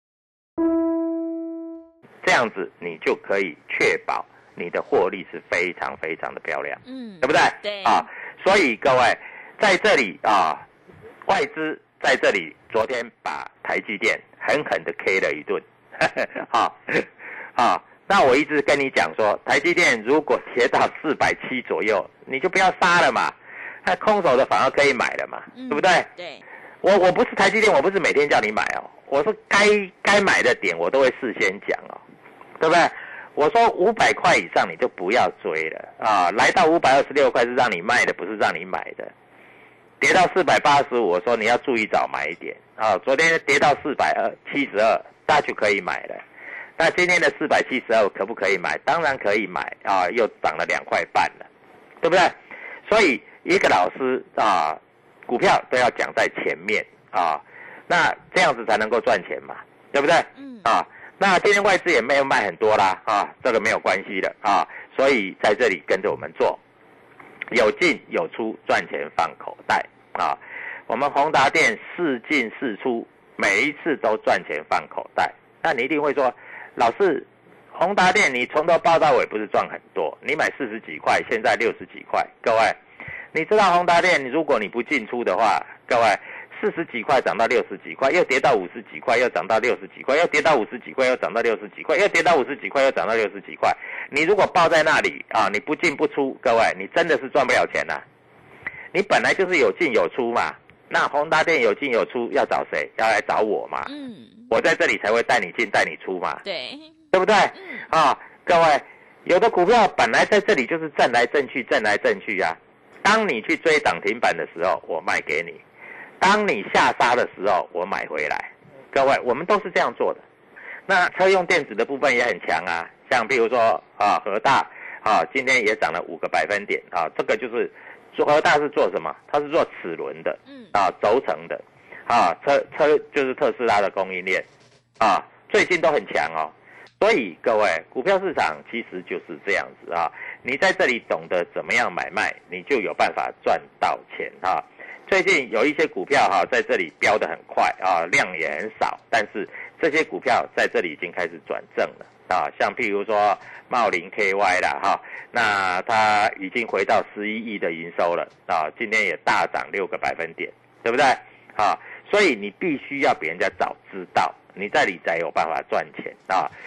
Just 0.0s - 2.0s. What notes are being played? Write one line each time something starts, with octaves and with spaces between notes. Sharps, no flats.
E4